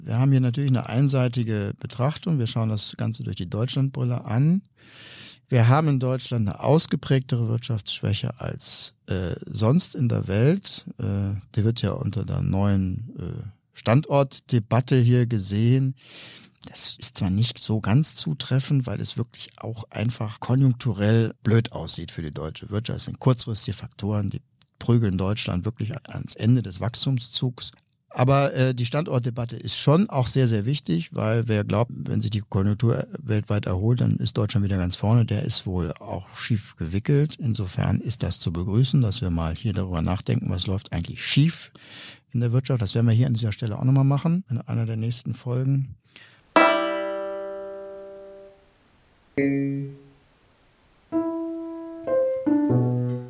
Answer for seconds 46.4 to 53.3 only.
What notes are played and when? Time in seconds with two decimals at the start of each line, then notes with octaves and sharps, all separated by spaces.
46.56 G3 E4
49.38 C#3
51.12 E4
52.07 C5
52.46 D4
52.69 B2